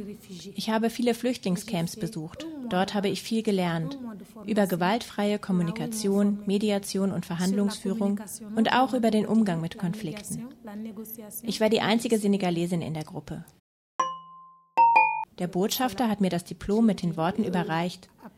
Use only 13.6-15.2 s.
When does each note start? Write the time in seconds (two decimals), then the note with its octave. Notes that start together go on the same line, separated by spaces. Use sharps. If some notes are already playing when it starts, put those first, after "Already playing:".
14.00 C6
14.77 A#5
14.96 A5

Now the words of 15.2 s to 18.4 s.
Der Botschafter hat mir das Diplom mit den Worten überreicht,